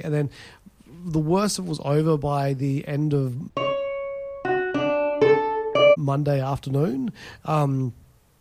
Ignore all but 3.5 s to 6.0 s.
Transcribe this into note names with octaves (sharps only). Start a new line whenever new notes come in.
C#5
F#4
D4
A4
D5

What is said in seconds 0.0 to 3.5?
and then the worst of it was over by the end of